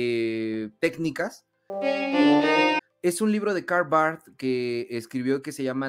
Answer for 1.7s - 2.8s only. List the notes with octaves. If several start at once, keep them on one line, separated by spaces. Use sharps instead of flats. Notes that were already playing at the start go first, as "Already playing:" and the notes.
Already playing: G3
C#4
F3 D4
C#3
D3
D#3 D#4
F3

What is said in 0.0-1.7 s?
técnicas,